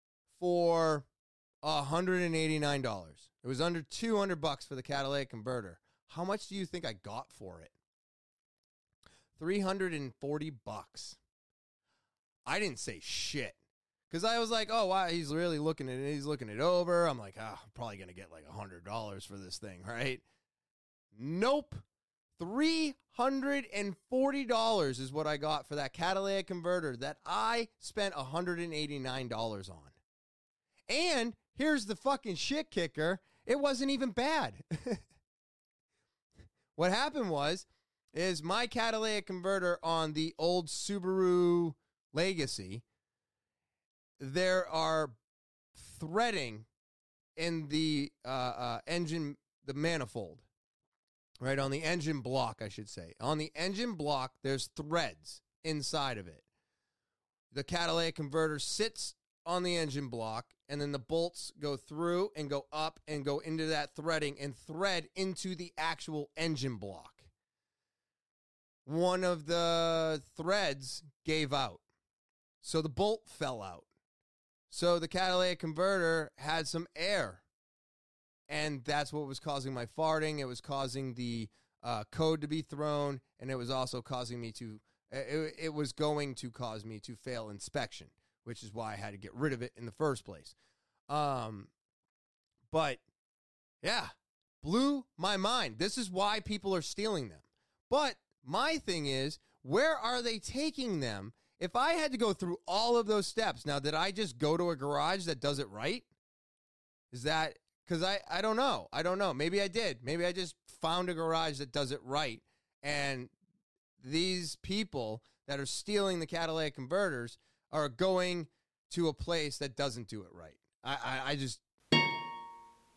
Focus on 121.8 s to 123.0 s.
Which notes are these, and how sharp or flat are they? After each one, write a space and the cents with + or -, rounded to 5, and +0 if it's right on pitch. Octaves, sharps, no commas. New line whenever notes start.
A#5 +0 C#6 +0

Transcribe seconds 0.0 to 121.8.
For $189. It was under 200 bucks for the catalytic converter. How much do you think I got for it? 340 bucks. I didn't say shit. Cause I was like, oh wow, he's really looking at it. He's looking it over. I'm like, ah, I'm probably gonna get like a hundred dollars for this thing, right? Nope. $340 is what I got for that catalytic converter that I spent $189 on. And here's the fucking shit kicker it wasn't even bad. what happened was, is my catalytic converter on the old Subaru Legacy, there are threading in the uh, uh, engine, the manifold, right? On the engine block, I should say. On the engine block, there's threads inside of it. The catalytic converter sits on the engine block, and then the bolts go through and go up and go into that threading and thread into the actual engine block. One of the threads gave out. So the bolt fell out. So the catalytic converter had some air. And that's what was causing my farting. It was causing the uh, code to be thrown. And it was also causing me to, it, it was going to cause me to fail inspection, which is why I had to get rid of it in the first place. Um, but yeah, blew my mind. This is why people are stealing them. But my thing is, where are they taking them? If I had to go through all of those steps, now did I just go to a garage that does it right? Is that because I, I don't know. I don't know. Maybe I did. Maybe I just found a garage that does it right. And these people that are stealing the catalytic converters are going to a place that doesn't do it right. I, I, I just,